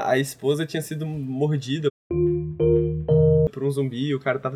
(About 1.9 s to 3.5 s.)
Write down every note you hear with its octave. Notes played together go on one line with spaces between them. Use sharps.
D#2 D#3 F4
D#2 D#3 F4 A#4
F2 C3 D#3 A#4 D#5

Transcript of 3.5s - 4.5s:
por um zumbi, e o cara tava